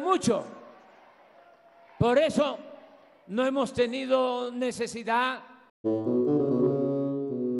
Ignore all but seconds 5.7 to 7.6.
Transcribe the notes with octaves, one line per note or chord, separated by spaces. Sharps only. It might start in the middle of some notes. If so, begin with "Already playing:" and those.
A2
B2
D3
C#3
B2
C#3
B2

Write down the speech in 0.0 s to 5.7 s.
mucho. Por eso no hemos tenido necesidad